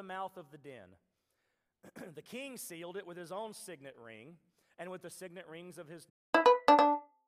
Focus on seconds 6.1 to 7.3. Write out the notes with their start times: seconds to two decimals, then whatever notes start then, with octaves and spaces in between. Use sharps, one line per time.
6.34 E4
6.46 B4
6.68 D4
6.79 D4